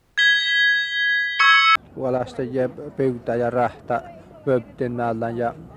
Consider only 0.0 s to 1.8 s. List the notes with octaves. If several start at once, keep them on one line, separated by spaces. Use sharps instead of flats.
G#6 B6 G7
C#6 E6 G#6 C#7 G7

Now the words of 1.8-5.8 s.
kualastajia pyytä ja rähtä vyöptin näillä ja